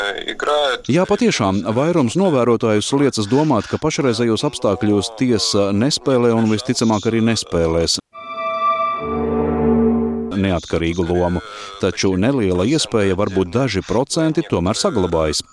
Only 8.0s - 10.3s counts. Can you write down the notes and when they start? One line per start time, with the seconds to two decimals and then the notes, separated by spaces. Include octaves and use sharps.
8.15 E5 D6
8.99 D#2 D3